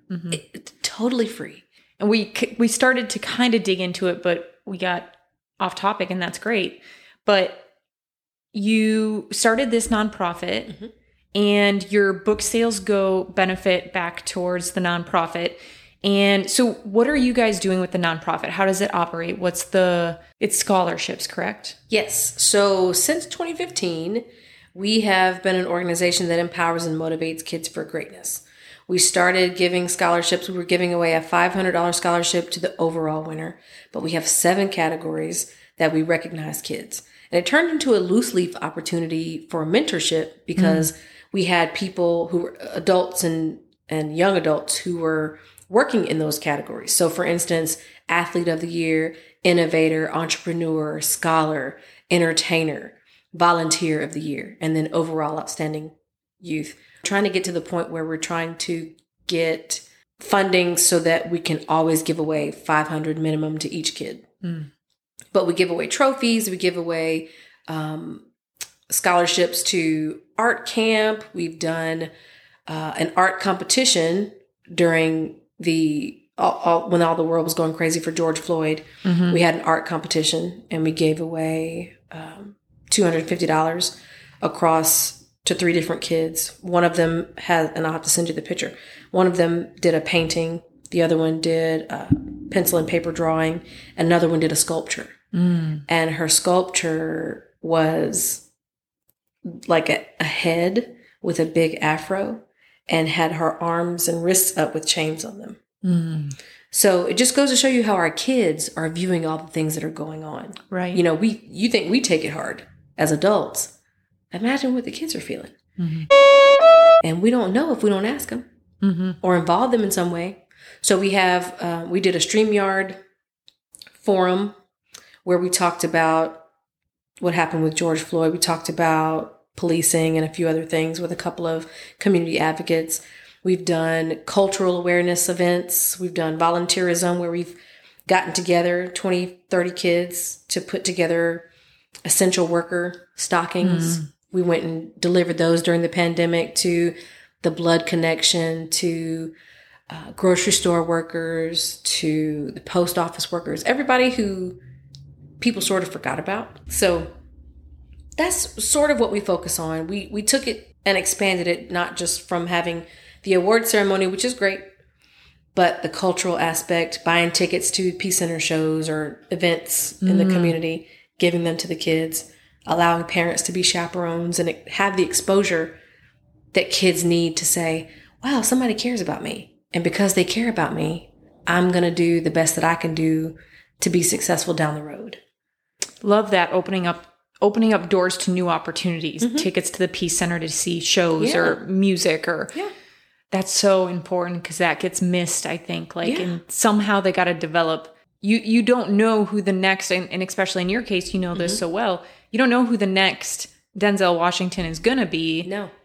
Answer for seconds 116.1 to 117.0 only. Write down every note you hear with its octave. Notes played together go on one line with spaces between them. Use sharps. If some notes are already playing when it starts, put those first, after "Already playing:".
Already playing: C#5
E5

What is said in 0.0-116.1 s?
Mhm. It- it's totally free. and we we started to kind of dig into it but we got off topic and that's great but you started this nonprofit Mhm. and your book sales go benefit back towards the nonprofit and so what are you guys doing with the nonprofit how does it operate what's the it's scholarships correct Yes. So since 2015, we have been an organization that empowers and motivates kids for greatness. We started giving scholarships. We were giving away a $500 scholarship to the overall winner, but we have seven categories that we recognize kids. And it turned into a loose leaf opportunity for mentorship because we had people who were adults and, and young adults who were working in those categories. So, for instance, athlete of the year, innovator, entrepreneur, scholar, entertainer, volunteer of the year, and then overall outstanding youth. Trying to get to the point where we're trying to get funding so that we can always give away 500 minimum to each kid. Mm. But we give away trophies, we give away um, scholarships to art camp. We've done uh, an art competition during the all, all, when all the world was going crazy for George Floyd. mm-hmm. We had an art competition and we gave away um, $250 across to three different kids. One of them has, and I'll have to send you the picture. One of them did a painting. The other one did a pencil and paper drawing. Another one did a sculpture. Mm. And her sculpture was like a, a head with a big afro and had her arms and wrists up with chains on them. Mm. So it just goes to show you how our kids are viewing all the things that are going on. right You know, we you think we take it hard as adults. Imagine what the kids are feeling. Mhm.